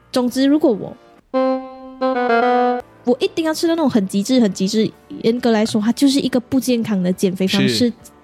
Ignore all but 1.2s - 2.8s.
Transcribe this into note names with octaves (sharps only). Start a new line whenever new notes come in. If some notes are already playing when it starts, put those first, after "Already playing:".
C4
C4
B3
A#3
B3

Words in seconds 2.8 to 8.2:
我一定要吃到那种很极致、很极致，严格来说，它就是一个不健康的减肥方式。